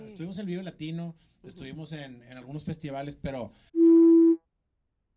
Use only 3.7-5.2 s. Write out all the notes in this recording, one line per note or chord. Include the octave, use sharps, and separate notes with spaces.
E4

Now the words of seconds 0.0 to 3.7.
Estuvimos en Vivo Latino, estuvimos en, en algunos festivales, pero